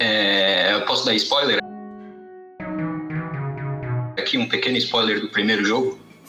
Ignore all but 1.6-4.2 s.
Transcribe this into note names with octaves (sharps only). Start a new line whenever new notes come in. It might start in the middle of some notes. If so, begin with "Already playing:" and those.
Already playing: G#3 F#4
F#3 D#4
E3
D#3
E3
C#3
C#3
B2